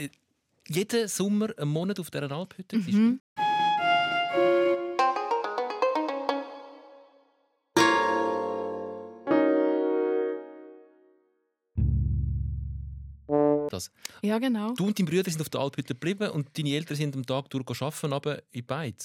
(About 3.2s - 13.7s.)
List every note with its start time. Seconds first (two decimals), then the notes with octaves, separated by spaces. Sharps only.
3.39 G#5
3.80 F5
4.31 F4 C#5
4.99 C4
5.16 G#4
5.31 A#4
5.44 G#3
5.58 B3
5.70 G#4
5.82 C5
5.95 D#4
6.08 C#4
6.29 C#4
7.77 G2 A#3 E4 F4 A4 C5 C#5
9.27 C#4 D#4 F#4 A#4
11.78 C#2 F#2 A2
13.30 D3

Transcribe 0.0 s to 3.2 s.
Jeden Sommer einen Monat auf dieser Alphütte, Mhm.